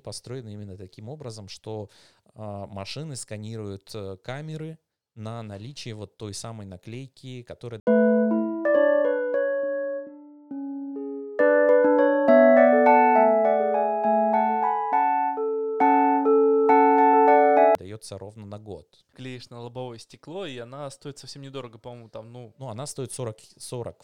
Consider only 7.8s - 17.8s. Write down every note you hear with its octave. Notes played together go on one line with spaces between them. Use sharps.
A3 B4
E4
D5
D4 C#5
B4
D4
C#5
D4
D4
C#4
G#4
D4 B4 D5
B4
D4
C#5
B3 C#5 E5
D5 F#5
A4
F#5 A5
A3 E5 G#5
D5 F#5
G#4
E5 G#5
A3 E5 G#5
F#5 A5
A4
G#5 B5
C#4 F#5 A5
A4
C#4 F#5 A5
A4
C#4 F#5 A5
F#5 A5
A4
D5 F#5
D4 E5 G#5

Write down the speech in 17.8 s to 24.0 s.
дается ровно на год. Клеишь на лобовое стекло, и она стоит совсем недорого, по-моему, там, ну... Ну, она стоит 40, 40